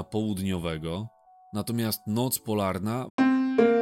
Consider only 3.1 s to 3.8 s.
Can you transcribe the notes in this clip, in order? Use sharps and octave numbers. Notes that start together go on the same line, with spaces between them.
C4
A#3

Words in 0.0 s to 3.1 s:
południowego, natomiast noc polarna